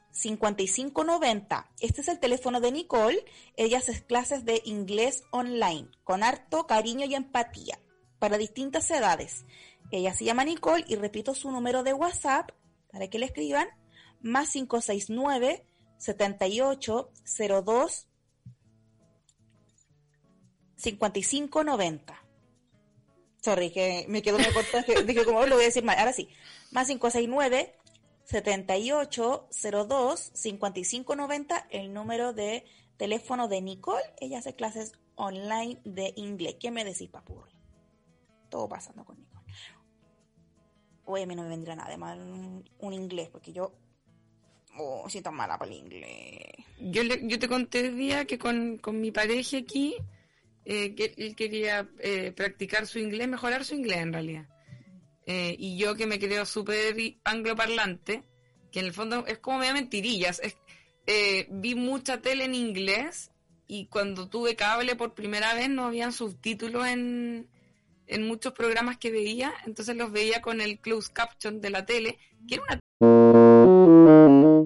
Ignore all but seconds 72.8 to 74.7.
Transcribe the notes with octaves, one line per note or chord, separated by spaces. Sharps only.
A#2
A#2
F#3
E3
D#3
C#3
D#3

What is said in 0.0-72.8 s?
5590. Este es el teléfono de Nicole. Ella hace clases de inglés online con harto cariño y empatía para distintas edades. Ella se llama Nicole y repito su número de WhatsApp para que le escriban más 569 7802 5590. Sorry, que me quedó muy corto. que Dije, como lo voy a decir mal. Ahora sí. Más 569 7802 5590, el número de teléfono de Nicole. Ella hace clases online de inglés. ¿Qué me decís, papurri? Todo pasando con Nicole. Oye, a mí no me vendría nada de mal un, inglés, porque yo. Oh, siento mala para el inglés. Yo, le- yo te conté el día que con, con mi pareja aquí, eh, que él quería eh, practicar su inglés, mejorar su inglés en realidad. Eh, y yo que me creo súper angloparlante, que en el fondo es como media mentirillas. Es, eh, vi mucha tele en inglés y cuando tuve cable por primera vez no habían subtítulos en, en muchos programas que veía, entonces los veía con el closed caption de la tele, que era una